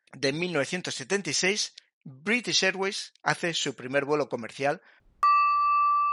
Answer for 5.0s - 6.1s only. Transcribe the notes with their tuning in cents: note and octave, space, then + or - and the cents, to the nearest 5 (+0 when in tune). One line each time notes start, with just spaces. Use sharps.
D6 -10